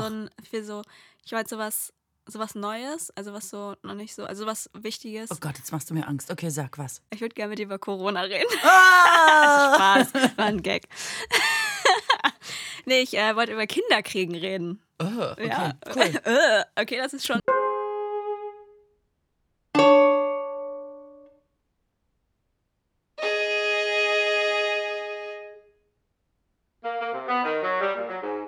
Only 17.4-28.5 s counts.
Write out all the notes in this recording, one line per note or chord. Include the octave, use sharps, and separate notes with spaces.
G#4 C5
D4 C#5
G#4 D#5
A#3
A#3
C3
B3
D#3
F#3
G3
A#2
F#3
G#2